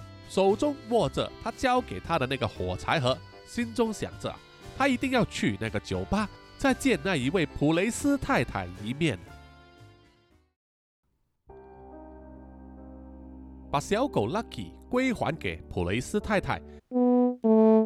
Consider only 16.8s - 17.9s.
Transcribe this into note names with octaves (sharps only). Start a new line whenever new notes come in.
B3
A3